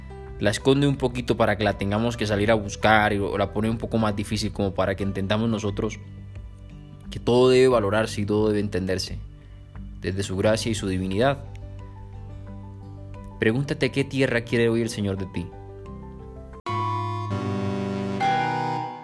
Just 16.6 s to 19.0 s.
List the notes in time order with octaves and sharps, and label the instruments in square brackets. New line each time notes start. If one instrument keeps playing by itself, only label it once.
[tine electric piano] G#2 C#6 [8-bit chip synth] F4 [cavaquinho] B5
[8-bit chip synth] G2 B2 G3
[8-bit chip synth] B2 D#3 B4 [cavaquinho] G5 G#5 A#5 [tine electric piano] F#6 C7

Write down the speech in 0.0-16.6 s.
la esconde un poquito para que la tengamos que salir a buscar o la pone un poco más difícil como para que entendamos nosotros que todo debe valorarse y todo debe entenderse desde su gracia y su divinidad. Pregúntate qué tierra quiere hoy el Señor de ti.